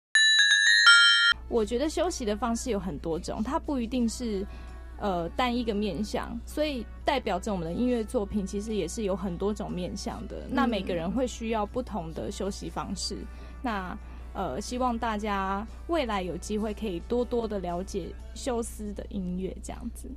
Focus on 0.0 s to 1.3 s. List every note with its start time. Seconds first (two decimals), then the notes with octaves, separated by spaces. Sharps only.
0.15 A6
0.39 G#6
0.51 G#6
0.67 A#6
0.87 F6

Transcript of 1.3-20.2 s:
我觉得休息的方式有很多种，它不一定是呃单一个面向，所以代表着我们的音乐作品其实也是有很多种面向的。那每个人会需要不同的休息方式。那呃，希望大家未来有机会可以多多的了解休斯的音乐，这样子。